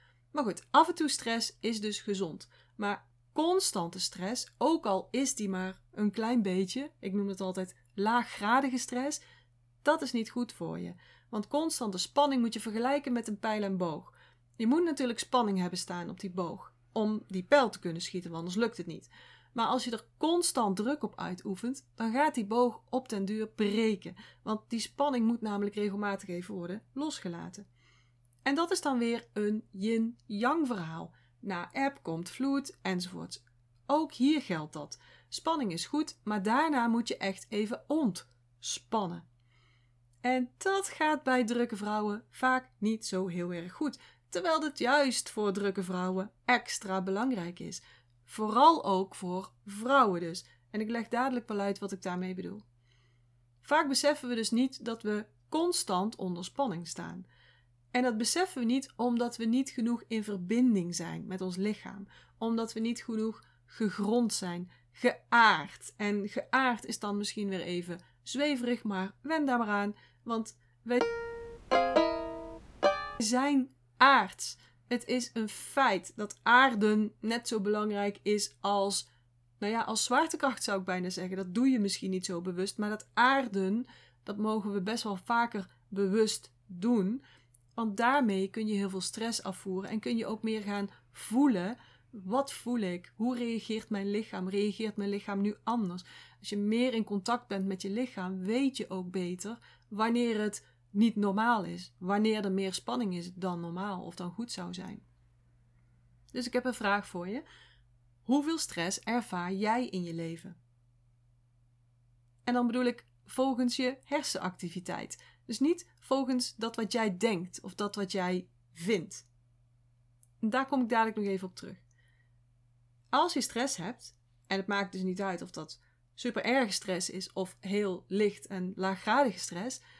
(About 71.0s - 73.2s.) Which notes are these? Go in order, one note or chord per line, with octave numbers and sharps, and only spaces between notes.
A#4
C4 G#4 F5
E4 A#4 D#5
G#4 D5 G5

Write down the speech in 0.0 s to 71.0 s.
Maar goed, af en toe stress is dus gezond. Maar constante stress, ook al is die maar een klein beetje, ik noem het altijd laaggradige stress, dat is niet goed voor je. Want constante spanning moet je vergelijken met een pijl en boog. Je moet natuurlijk spanning hebben staan op die boog om die pijl te kunnen schieten, want anders lukt het niet. Maar als je er constant druk op uitoefent, dan gaat die boog op den duur breken. Want die spanning moet namelijk regelmatig even worden losgelaten. En dat is dan weer een yin-yang verhaal. Na eb komt vloed enzovoort. Ook hier geldt dat. Spanning is goed, maar daarna moet je echt even ontspannen. En dat gaat bij drukke vrouwen vaak niet zo heel erg goed. Terwijl het juist voor drukke vrouwen extra belangrijk is. Vooral ook voor vrouwen dus. En ik leg dadelijk wel uit wat ik daarmee bedoel. Vaak beseffen we dus niet dat we constant onder spanning staan. En dat beseffen we niet omdat we niet genoeg in verbinding zijn met ons lichaam, omdat we niet genoeg gegrond zijn, geaard. En geaard is dan misschien weer even zweverig, maar wend daar maar aan, want wij